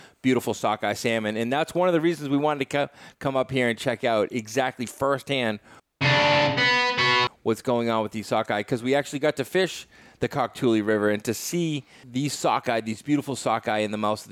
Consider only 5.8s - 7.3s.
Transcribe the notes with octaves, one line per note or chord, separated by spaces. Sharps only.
C#3 D4
B3
B3 F#4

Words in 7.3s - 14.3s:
what's going on with these sockeye because we actually got to fish the Koktuli River and to see these sockeye, these beautiful sockeye in the mouths of